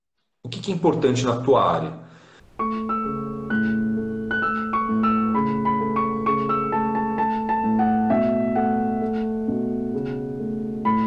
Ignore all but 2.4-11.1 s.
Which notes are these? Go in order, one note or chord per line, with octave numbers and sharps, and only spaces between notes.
A3 C#6
E6
C#3
A2 F#6
A3
F#6
A3 E6
C#6
A2
E6
C#3 B5
B5
A3
C#6
C#3 C#6
E6
A3 A5
A5
A3 A5
A5
A2
F#5
B2 E5
A3 F#5
A3
B2
C#3
A3
A2 B5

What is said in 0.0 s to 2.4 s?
O que, que é importante na tua área?